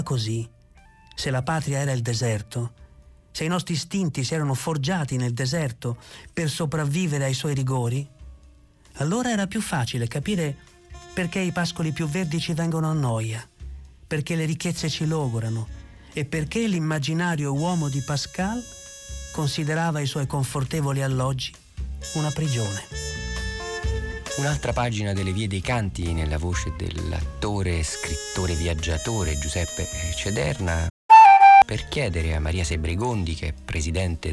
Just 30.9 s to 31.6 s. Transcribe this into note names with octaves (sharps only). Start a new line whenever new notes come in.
A5
G5
G5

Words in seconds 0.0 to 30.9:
così, se la patria era il deserto, se i nostri istinti si erano forgiati nel deserto per sopravvivere ai suoi rigori, allora era più facile capire perché i pascoli più verdi ci vengono a noia, perché le ricchezze ci logorano e perché l'immaginario uomo di Pascal considerava i suoi confortevoli alloggi una prigione. Un'altra pagina delle vie dei canti nella voce dell'attore scrittore viaggiatore Giuseppe Cederna